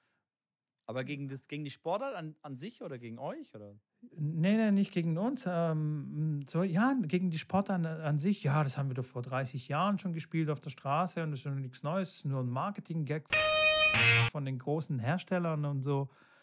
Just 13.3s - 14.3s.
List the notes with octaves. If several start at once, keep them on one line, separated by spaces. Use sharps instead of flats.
D#5
A#2 A#3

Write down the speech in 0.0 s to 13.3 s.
Aber gegen, das, gegen die Sportart an, an sich oder gegen euch? Oder? Nee, nee, nicht gegen uns. Ähm, so, ja, gegen die Sportler an, an sich. Ja, das haben wir doch vor 30 Jahren schon gespielt auf der Straße und das ist ja nichts Neues. Das ist nur ein Marketing-Gag